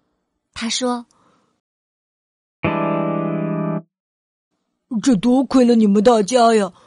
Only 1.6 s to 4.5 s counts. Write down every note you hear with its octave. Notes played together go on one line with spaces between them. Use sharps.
E3 G3 G#3 D4 E4